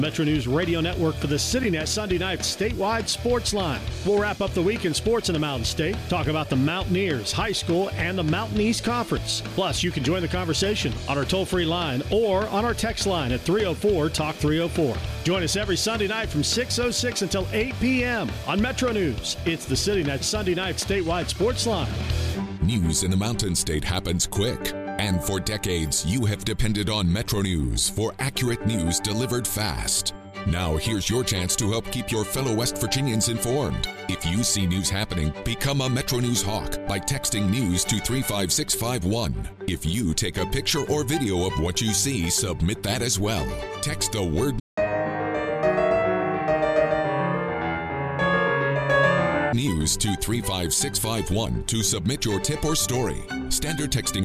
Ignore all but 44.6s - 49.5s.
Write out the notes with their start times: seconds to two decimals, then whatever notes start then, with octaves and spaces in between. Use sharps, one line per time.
44.77 G#2 D#5
44.92 D#3
45.06 G#2
45.20 A#3
45.34 A#3 D5
45.48 D#3
45.63 F#3 D#5
45.77 A#3 E5
45.91 G#2 E5
46.05 F#3
46.20 D#3
46.34 D#3
46.48 A#3 D#5
46.62 A#3 D5
46.76 D#3 D#5
46.91 D#3 D5
47.05 C#3
47.19 F3
47.34 A#3
47.48 E2
47.61 E2
47.76 E2
47.90 C#3
48.04 E2
48.19 F3 C#5
48.33 A#3
48.47 C#3
48.61 C#3
48.75 C#3 D5
48.89 C#3 C#5
49.03 F3 D5
49.18 E2
49.32 D3